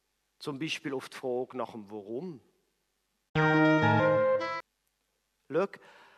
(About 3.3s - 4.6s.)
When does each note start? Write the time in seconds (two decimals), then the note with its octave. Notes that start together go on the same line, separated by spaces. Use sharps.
3.35 D#3 A#4 G5
3.54 D#4
3.82 A2 G#5 A5
3.99 C5
4.39 E4